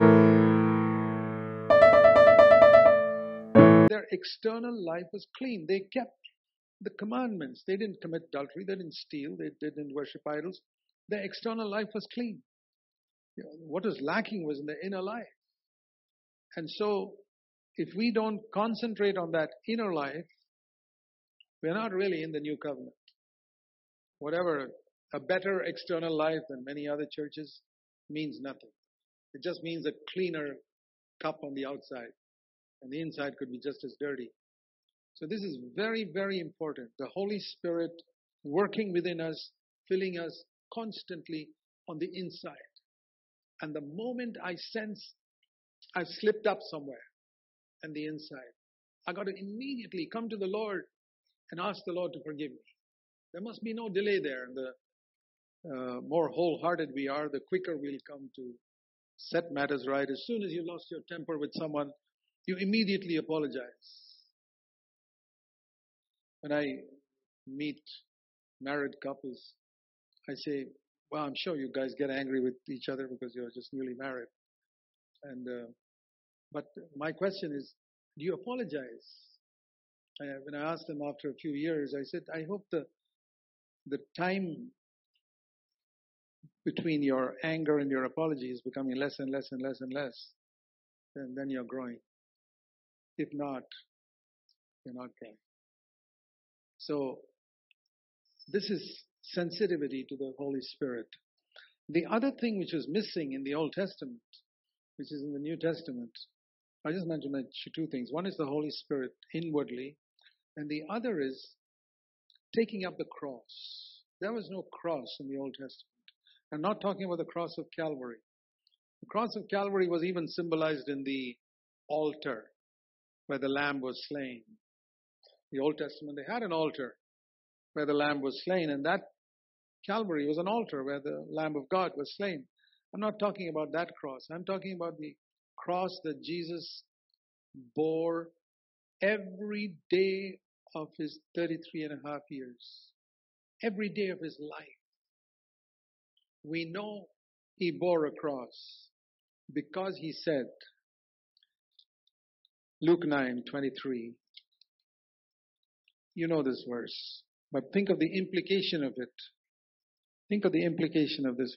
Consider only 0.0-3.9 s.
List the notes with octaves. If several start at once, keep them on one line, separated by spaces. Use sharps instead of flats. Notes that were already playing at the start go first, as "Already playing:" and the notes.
Already playing: A2 E3 A#4
D5
E5
D5
E5
D5
E5
D5
E5
D5
E5
D5
A2 E3 C#5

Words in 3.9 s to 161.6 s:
their external life was clean. They kept the commandments. They didn't commit adultery. They didn't steal. They didn't worship idols. Their external life was clean. You know, what was lacking was in the inner life. And so, if we don't concentrate on that inner life, we're not really in the new covenant. Whatever, a better external life than many other churches means nothing. It just means a cleaner cup on the outside, and the inside could be just as dirty. So this is very, very important. The Holy Spirit working within us, filling us constantly on the inside. And the moment I sense I've slipped up somewhere and the inside, I got to immediately come to the Lord and ask the Lord to forgive me. There must be no delay there. And The uh, more wholehearted we are, the quicker we'll come to set matters right. As soon as you lost your temper with someone, you immediately apologize. When I meet married couples, I say, well, I'm sure you guys get angry with each other because you're just newly married. And, uh, but my question is, do you apologize? When I asked them after a few years, I said, I hope the, the time between your anger and your apology is becoming less and less and less and less. And then you're growing. If not, you're not growing. So, this is sensitivity to the Holy Spirit. The other thing which was missing in the Old Testament, which is in the New Testament, I just mentioned two things. One is the Holy Spirit inwardly, and the other is taking up the cross. There was no cross in the Old Testament. I'm not talking about the cross of Calvary. The cross of Calvary was even symbolized in the altar where the lamb was slain. The Old Testament, they had an altar where the lamb was slain, and that Calvary was an altar where the lamb of God was slain. I'm not talking about that cross. I'm talking about the cross that Jesus bore every day of his 33 and a half years, every day of his life. We know he bore a cross because he said, Luke 9 23. You know this verse, but think of the implication of it. Think of the implication of this